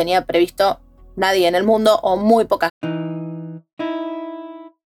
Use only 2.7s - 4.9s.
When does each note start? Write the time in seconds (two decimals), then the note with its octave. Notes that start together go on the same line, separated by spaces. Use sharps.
2.83 E3 D#4
3.79 D#4 E4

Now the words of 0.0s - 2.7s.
tenía previsto nadie en el mundo o muy poca